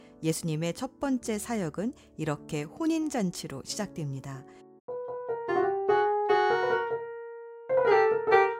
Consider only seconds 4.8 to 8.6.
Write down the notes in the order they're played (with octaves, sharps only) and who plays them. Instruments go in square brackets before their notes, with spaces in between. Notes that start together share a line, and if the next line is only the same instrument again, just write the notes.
[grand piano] B4
B4
A#4
[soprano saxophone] F4 [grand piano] G4
[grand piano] F#4
G4
[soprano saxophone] F#4 [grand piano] G#4
[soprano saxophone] F#4 [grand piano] G#4
[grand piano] A#4
B4
A#4
A#4
C5
B4
[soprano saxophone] G#4 [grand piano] A#4
[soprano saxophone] G4 [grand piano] A4
[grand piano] A#4
A4
[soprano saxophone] G4 [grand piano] A#4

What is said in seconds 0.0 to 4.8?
예수님의 첫 번째 사역은 이렇게 혼인 잔치로 시작됩니다.